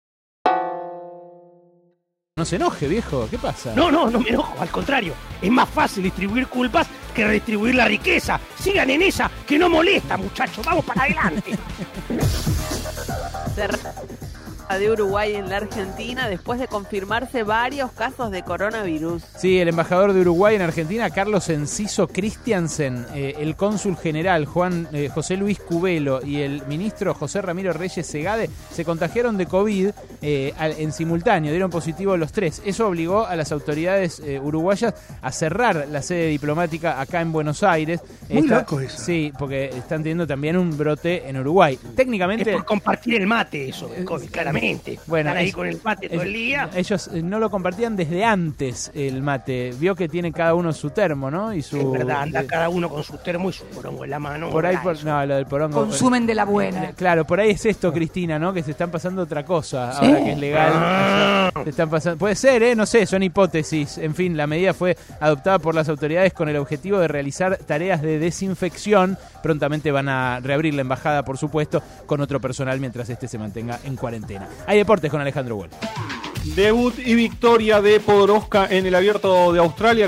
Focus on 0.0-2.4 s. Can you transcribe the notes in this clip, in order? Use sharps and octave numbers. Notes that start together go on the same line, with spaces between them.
E3 F3 F#4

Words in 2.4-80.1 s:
No se enoje, viejo. ¿Qué pasa? No, no, no me enojo, al contrario. Es más fácil distribuir culpas que redistribuir la riqueza. Sigan en esa, que no molesta, muchachos. Vamos para adelante. De Uruguay en la Argentina después de confirmarse varios casos de coronavirus. Sí, el embajador de Uruguay en Argentina, Carlos Enciso Christiansen, eh, el cónsul general Juan eh, José Luis Cubelo y el ministro José Ramiro Reyes Segade se contagiaron de COVID eh, al- en simultáneo, dieron positivo los tres. Eso obligó a las autoridades eh, uruguayas a cerrar la sede diplomática acá en Buenos Aires. Muy loco eso. Sí, porque están teniendo también un brote en Uruguay. Técnicamente... Es por compartir el mate eso, Berkovich, claramente. Bueno, Están ahí es- con el mate todo el día. Ellos eh, no lo compartían desde antes el mate. Vio que tiene cada uno su termo, ¿no? Y su. Es verdad, anda eh, cada uno con su termo y su porongo en la mano. por ahí, por, no, lo del porongo. Consumen de la buena. Eh, Claro, por ahí es esto, Cristina, ¿no? Que se están pasando otra cosa Sí. ahora que es legal. Ah. Se están pasando. Puede ser, ¿eh? No sé, son hipótesis. En fin, la medida fue adoptada por las autoridades con el objetivo de realizar tareas de desinfección. Prontamente van a reabrir la embajada, por supuesto, con otro personal mientras este se mantenga en cuarentena. Hay deportes con Alejandro Wolf. Debut y victoria de Podoroska en el abierto de Australia.